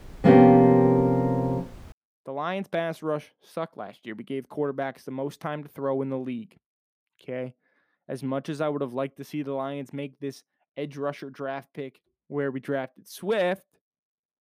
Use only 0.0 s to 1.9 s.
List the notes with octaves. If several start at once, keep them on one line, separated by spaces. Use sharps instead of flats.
C3 F3 A#3 B3 C#4 G4